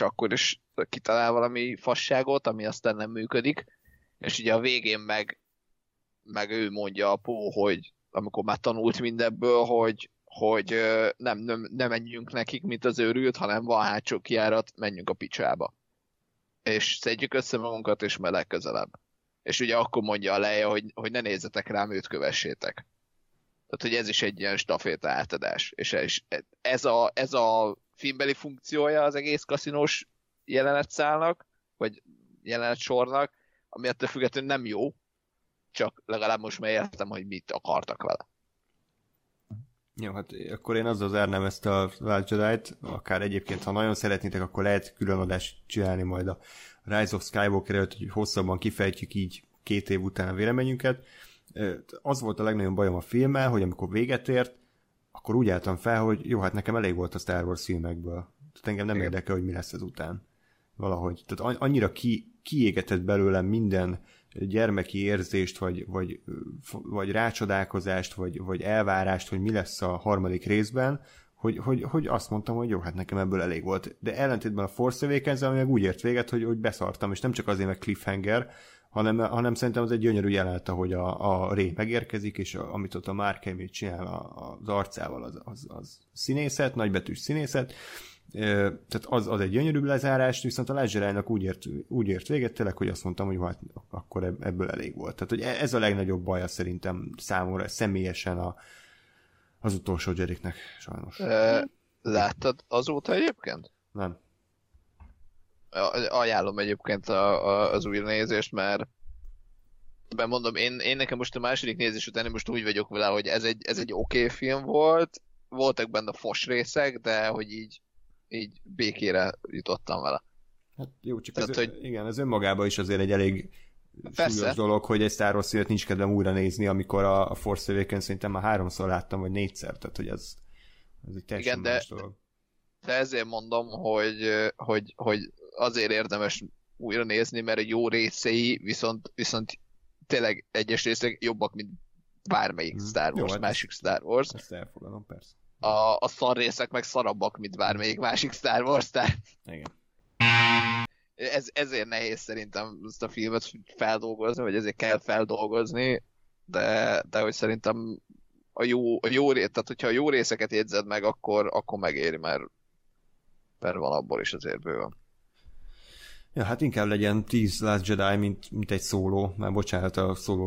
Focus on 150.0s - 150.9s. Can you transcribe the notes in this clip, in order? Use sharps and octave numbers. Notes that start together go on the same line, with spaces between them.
A#2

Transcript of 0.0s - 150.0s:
akkor is kitalál valami fasságot, ami aztán nem működik, és ugye a végén meg, meg ő mondja a Pó, hogy amikor már tanult mindebből, hogy, hogy nem, nem, nem menjünk nekik, mint az őrült, hanem van hátsó kiárat, menjünk a picsába. És szedjük össze magunkat, és meleg közelebb. És ugye akkor mondja a leje, hogy, hogy ne nézzetek rám, őt kövessétek. Tehát, hogy ez is egy ilyen staféta átadás. És ez a, ez a filmbeli funkciója az egész kaszinós jelenetszálnak, vagy jelenetsornak, ami ettől függetlenül nem jó, csak legalább most már értem, hogy mit akartak vele. Jó, hát akkor én azzal zárnám ezt a Jedi-t, akár egyébként, ha nagyon szeretnétek, akkor lehet külön csinálni majd a Rise of Skywalker előtt, hogy hosszabban kifejtjük így két év után a véleményünket az volt a legnagyobb bajom a filmmel, hogy amikor véget ért, akkor úgy álltam fel, hogy jó, hát nekem elég volt a Star Wars filmekből. Tehát engem nem Igen. érdekel, hogy mi lesz ezután. Valahogy. Tehát annyira ki, kiégetett belőlem minden gyermeki érzést, vagy, vagy, vagy rácsodálkozást, vagy, vagy elvárást, hogy mi lesz a harmadik részben, hogy, hogy, hogy azt mondtam, hogy jó, hát nekem ebből elég volt. De ellentétben a Force awakens ami meg úgy ért véget, hogy, hogy beszartam, és nem csak azért, meg cliffhanger, hanem, hanem szerintem az egy gyönyörű jelenet, hogy a, a Ré megérkezik, és a, amit ott a Mark Hamill csinál a, az arcával, az, az, az színészet, nagybetűs színészet, tehát az, az egy gyönyörű lezárás, viszont a Ledger úgy ért, úgy ért véget tényleg, hogy azt mondtam, hogy hát akkor ebből elég volt. Tehát hogy e, ez a legnagyobb baja szerintem számomra személyesen a, az utolsó Jeriknek, sajnos. E, láttad azóta egyébként? Nem ajánlom egyébként a, a, az új nézést, mert bemondom, én, én nekem most a második nézés után most úgy vagyok vele, hogy ez egy, ez egy oké okay film volt, voltak benne fos részek, de hogy így, így békére jutottam vele. Hát jó, csak Tehát, ez, hogy... igen, ez önmagában is azért egy elég Persze. súlyos dolog, hogy egy Star Wars nincs kedvem újra nézni, amikor a, a Force Awakens szerintem már háromszor láttam, vagy négyszer, tehát hogy ez, ez egy teljesen igen, más de, dolog. De ezért mondom, hogy, hogy, hogy azért érdemes újra nézni, mert a jó részei viszont, viszont tényleg egyes részek jobbak, mint bármelyik hmm. Star Wars, jó, hát másik Star Wars. Ezt elfogadom, persze. a, a szar részek meg szarabbak, mint bármelyik másik Star Wars, tehát Igen.